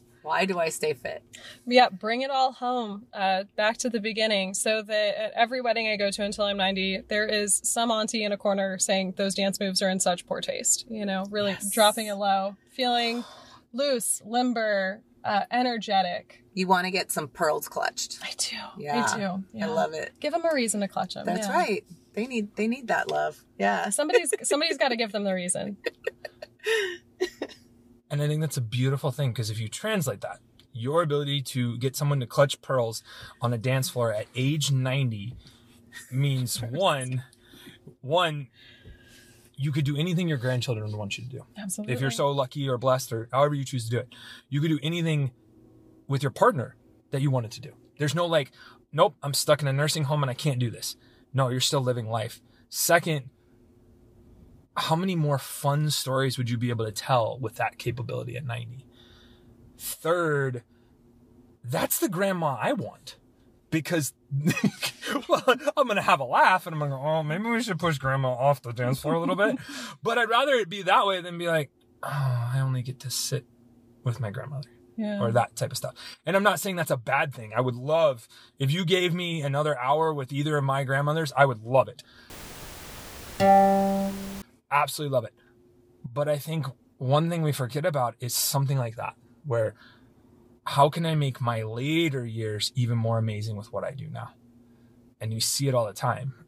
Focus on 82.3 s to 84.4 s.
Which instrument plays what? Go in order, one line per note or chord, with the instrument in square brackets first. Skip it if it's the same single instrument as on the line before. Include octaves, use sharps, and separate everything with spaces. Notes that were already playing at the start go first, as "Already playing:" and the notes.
[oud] G3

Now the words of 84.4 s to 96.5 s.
Absolutely love it. But I think one thing we forget about is something like that, where how can I make my later years even more amazing with what I do now? And you see it all the time.